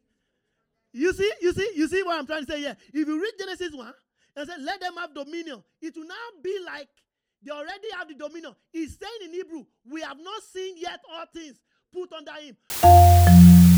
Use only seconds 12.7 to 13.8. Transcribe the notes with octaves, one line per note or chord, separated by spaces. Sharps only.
F2 F5
F3